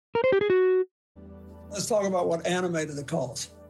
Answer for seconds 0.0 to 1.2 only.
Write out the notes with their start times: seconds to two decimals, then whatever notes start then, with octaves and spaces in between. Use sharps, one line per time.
0.15 A#4
0.24 C5
0.32 G4
0.41 G#4
0.50 F#4